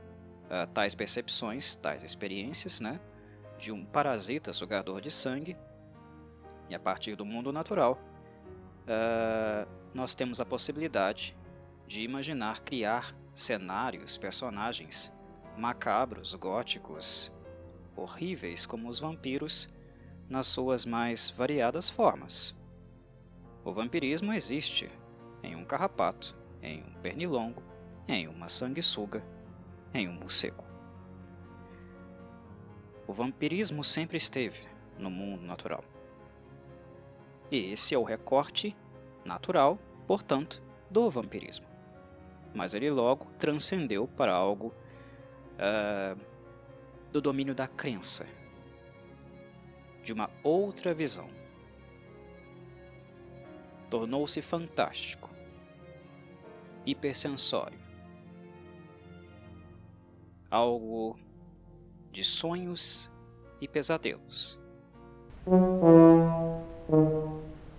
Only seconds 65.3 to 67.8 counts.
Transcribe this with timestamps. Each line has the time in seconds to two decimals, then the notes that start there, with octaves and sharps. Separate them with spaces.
65.48 F#3
65.82 E3
66.89 D#3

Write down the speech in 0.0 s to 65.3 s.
uh, tais percepções, tais experiências, né, de um parasita sugador de sangue, e a partir do mundo natural, uh, nós temos a possibilidade de imaginar criar cenários, personagens macabros, góticos, horríveis como os vampiros, nas suas mais variadas formas. O vampirismo existe em um carrapato, em um pernilongo, em uma sanguessuga, em um morcego. O vampirismo sempre esteve no mundo natural. E esse é o recorte natural, portanto, do vampirismo. Mas ele logo transcendeu para algo uh, do domínio da crença, de uma outra visão. Tornou-se fantástico, hipersensório, algo de sonhos e pesadelos.